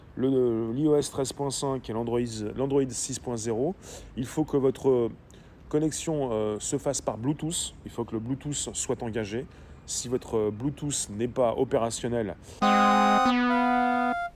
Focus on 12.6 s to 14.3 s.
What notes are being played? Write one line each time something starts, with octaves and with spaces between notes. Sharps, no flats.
G#3 C4 F#5 D#6
B3
F5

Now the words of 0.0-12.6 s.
l'iOS 13.5 et l'Android 6.0. Il faut que votre connexion euh, se fasse par Bluetooth. Il faut que le Bluetooth soit engagé. Si votre Bluetooth n'est pas opérationnel,